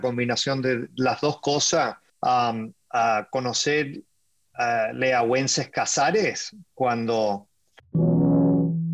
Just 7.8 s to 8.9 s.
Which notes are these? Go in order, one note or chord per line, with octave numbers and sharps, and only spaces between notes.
C#2 B2 E3 F#3 C#4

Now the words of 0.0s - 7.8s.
combinación de las dos cosas, um, a conocer a Leahuenses Casares cuando